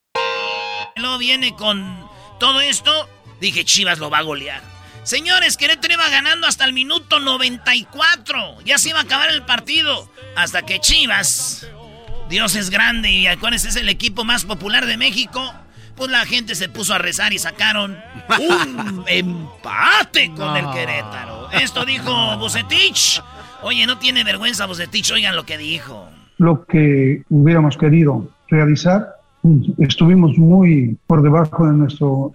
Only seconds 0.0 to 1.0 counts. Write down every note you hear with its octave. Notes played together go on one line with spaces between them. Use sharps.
A#4 C5 G#5 A#5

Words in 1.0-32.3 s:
y luego viene con todo esto. Dije, Chivas lo va a golear. Señores, Querétaro iba ganando hasta el minuto 94. Ya se iba a acabar el partido. Hasta que Chivas, Dios es grande y acuérdense, es el equipo más popular de México. Pues la gente se puso a rezar y sacaron un empate con el Querétaro. Esto dijo Bucetich. Oye, no tiene vergüenza Bucetich, oigan lo que dijo. lo que hubiéramos querido realizar. Estuvimos muy por debajo de nuestro